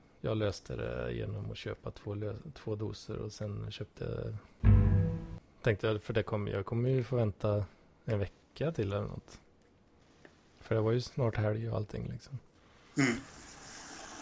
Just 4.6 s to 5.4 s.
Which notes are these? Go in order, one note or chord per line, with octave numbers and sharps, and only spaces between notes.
G1 G2 D3 A3
E3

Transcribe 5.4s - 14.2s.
tänkte jag, för det kommer, jag kommer ju få vänta en vecka till eller något. För det var ju snart helg och allting liksom. Mm.